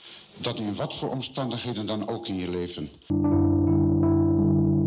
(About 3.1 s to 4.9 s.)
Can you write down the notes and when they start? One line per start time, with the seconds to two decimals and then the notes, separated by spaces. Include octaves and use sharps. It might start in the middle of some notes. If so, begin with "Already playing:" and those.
Already playing: F#2 D3 G3 D4 E4
3.24 D4
3.32 F#2 E4
3.67 D3 G3 E4
4.03 F#2 E4
4.39 D3 G3